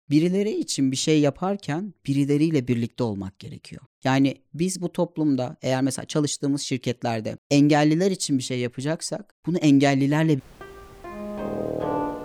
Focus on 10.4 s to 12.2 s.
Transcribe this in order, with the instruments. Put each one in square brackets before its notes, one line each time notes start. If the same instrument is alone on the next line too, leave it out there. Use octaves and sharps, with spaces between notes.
[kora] G4
[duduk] G#3 [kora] F4
[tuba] D#1 [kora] D#3 C5
[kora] G2 D3 G#3 [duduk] D4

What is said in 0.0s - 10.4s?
Birileri için bir şey yaparken birileriyle birlikte olmak gerekiyor. Yani biz bu toplumda eğer mesela çalıştığımız şirketlerde engelliler için bir şey yapacaksak bunu engellilerle